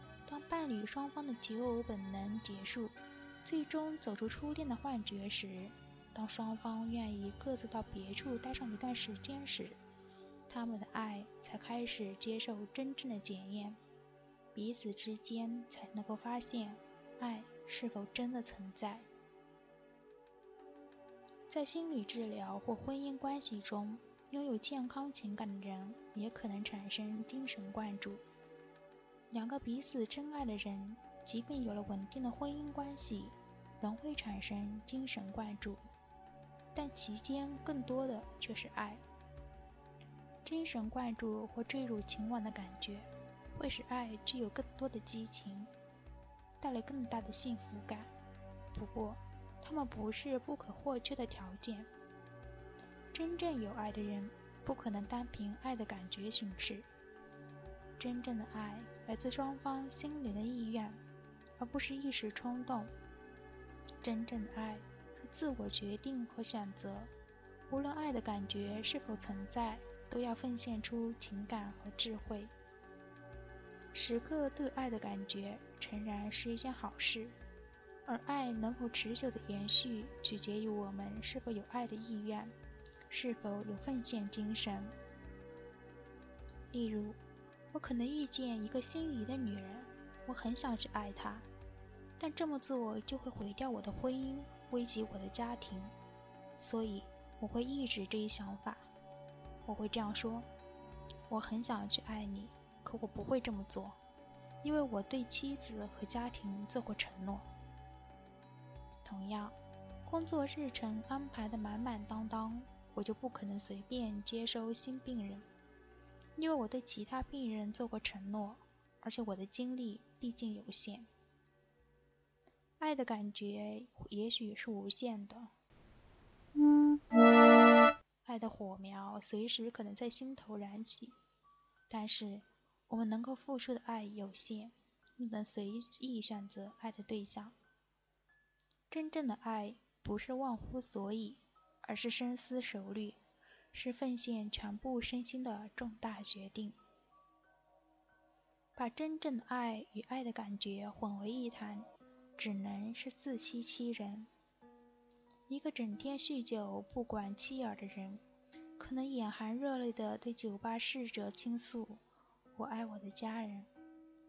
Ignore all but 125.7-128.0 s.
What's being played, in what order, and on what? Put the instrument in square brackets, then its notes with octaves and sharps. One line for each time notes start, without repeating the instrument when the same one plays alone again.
[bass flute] D4
[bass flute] A#3 [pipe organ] D4 E5